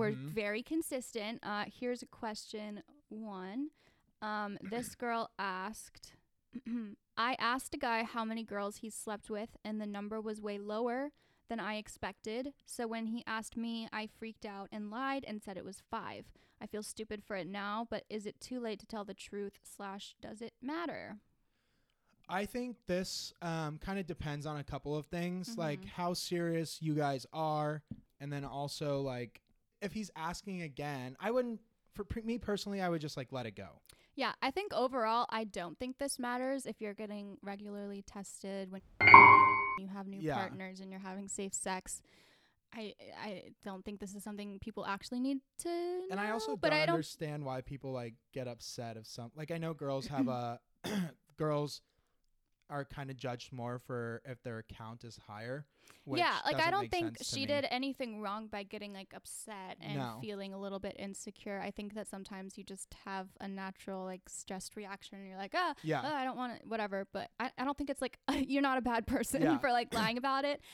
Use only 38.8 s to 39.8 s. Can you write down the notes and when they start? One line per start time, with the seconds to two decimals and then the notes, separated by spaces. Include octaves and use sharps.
39.01 C7
39.07 C#7
39.14 C6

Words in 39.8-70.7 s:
you have new Yeah. partners and you're having safe sex. I I don't think this is something people actually need to. And I also but don't I don't. understand why people like get upset if some like I know girls have a girls are kind of judged more for if their account is higher. which Yeah, like I don't think she did anything wrong by getting like upset and No. feeling a little bit insecure. I think that sometimes you just have a natural like stressed reaction and you're like, ah, Yeah. oh, I don't want it, whatever. But I, I don't think it's like you're not a bad person Yeah. for like lying about it.